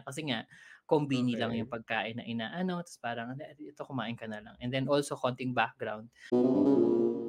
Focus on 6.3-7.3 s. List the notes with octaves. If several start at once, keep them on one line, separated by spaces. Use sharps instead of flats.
B2
C3
G2
C#3
A#2